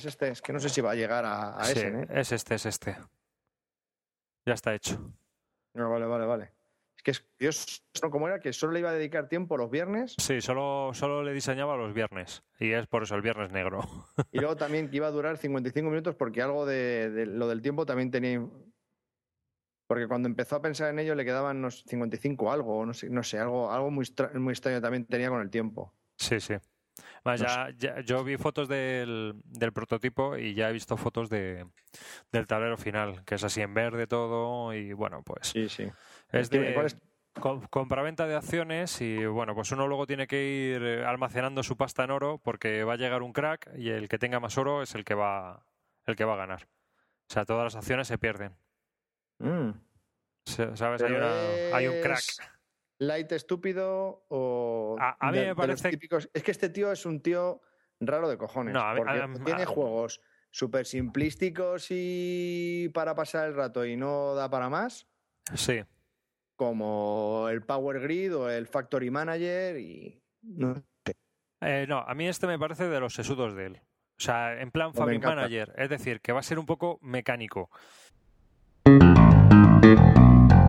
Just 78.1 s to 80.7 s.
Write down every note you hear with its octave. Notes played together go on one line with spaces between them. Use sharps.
C#3
F2
A1
G#1
G#2
A1
A2
E1
B1
F1